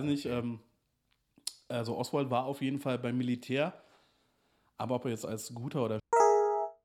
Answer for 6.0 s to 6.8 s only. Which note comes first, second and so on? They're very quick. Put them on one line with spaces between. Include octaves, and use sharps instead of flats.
A#4 E5 G#4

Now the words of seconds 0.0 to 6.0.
ich nicht. Ähm, also Oswald war auf jeden Fall beim Militär. Aber ob er jetzt als guter oder